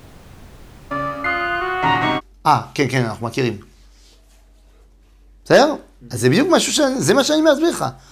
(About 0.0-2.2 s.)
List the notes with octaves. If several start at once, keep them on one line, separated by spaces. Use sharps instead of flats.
C#3 D5
F4 D#6 F#6 C7
F#4
D#2 A#2 C#3 A#5
G#2 C3 D#4 C#6